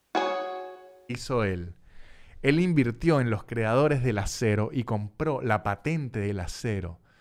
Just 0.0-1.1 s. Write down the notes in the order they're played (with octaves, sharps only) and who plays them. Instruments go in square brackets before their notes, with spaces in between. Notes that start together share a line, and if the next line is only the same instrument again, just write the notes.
[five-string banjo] F#4 G#4 C#5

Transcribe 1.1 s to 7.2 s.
hizo él? Él invirtió en los creadores del acero y compró la patente del acero.